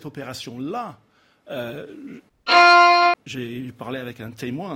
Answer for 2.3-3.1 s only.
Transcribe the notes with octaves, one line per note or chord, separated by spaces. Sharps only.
F4 F6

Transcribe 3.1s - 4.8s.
j'ai parlé avec un témoin